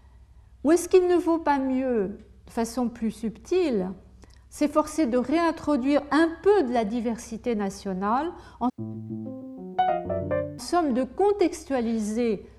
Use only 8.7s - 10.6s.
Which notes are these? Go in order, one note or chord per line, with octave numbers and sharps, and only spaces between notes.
A2
A2
A2
C4
C4
F#3
F#3
F#5
F3 D#5 F5
F#2 D5 E5
D3
C5 D5